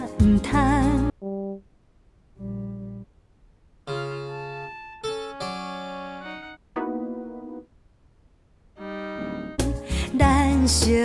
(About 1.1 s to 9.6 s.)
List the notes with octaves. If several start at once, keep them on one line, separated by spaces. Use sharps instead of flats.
G3
A#1 G3
C#3 F4
A5
C#4 A4
F#3 D5
D#4 F#5
A#3 B3 D#4 E4 F#4 B4
G3 D#4
D1